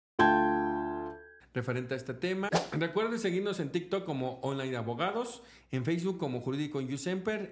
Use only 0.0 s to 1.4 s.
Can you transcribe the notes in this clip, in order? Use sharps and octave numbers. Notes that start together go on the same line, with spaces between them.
D2 F4 G5 A5 G6 G#6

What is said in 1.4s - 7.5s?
referente a este tema. Recuerden seguirnos en TikTok como Online Abogados, en Facebook como Jurídico Yusemper,